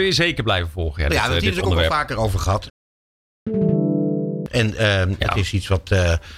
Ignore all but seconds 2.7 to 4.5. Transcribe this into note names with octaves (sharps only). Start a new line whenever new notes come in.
A3
G3
E3
D3